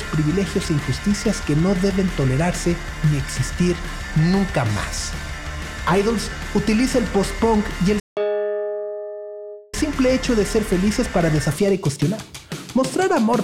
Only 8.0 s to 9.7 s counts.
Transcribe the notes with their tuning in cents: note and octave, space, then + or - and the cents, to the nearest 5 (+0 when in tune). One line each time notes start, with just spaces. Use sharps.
G#4 +0 D#5 +0